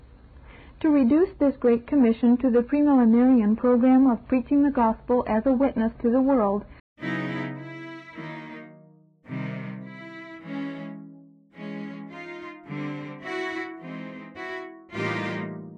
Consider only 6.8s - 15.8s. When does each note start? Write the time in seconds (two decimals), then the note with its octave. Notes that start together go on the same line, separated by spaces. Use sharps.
7.00 C#3 F#3 B3 D#4 E4
7.28 E4
7.57 E4
8.13 D#3 F#3 A#3 D#4
9.27 C3 D#3 G3
9.83 E4
10.40 E3 G#3 C#4
11.53 E3 G#3 C#4
12.10 D#4 F4
12.66 D3 G3 C4
13.22 E4 F#4
13.79 E3 G#3 C4 D#4
14.36 E4 F#4
14.93 A2 E3 G3 A#3 D#4 F4 G4